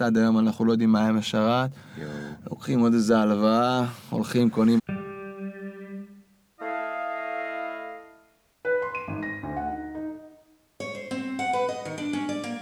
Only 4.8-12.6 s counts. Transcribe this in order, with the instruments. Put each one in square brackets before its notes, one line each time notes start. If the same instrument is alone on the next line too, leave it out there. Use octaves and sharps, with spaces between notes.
[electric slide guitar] G3
[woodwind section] A3 E4 D#5 F5
[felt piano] B4
C6
D#7
G#1
A#6
D2
F#5
D#4
D#4
[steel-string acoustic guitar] C#5
C5
C4
F#5
B4
D#5
D#3
D4
C#4
D5
A#3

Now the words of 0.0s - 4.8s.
עד היום אנחנו לא יודעים מה היה עם השרת. לוקחים עוד איזה הלוואה, הולכים, קונים